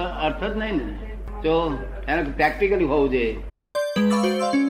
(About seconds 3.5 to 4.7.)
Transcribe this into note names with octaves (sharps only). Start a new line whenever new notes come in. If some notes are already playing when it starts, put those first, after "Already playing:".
D5 C6 G6
G#3 B4 D7
F5 B5 C#6 D6 E6 A6
F#4 C5 G6 D7
D5 F5 C6 E6
C#4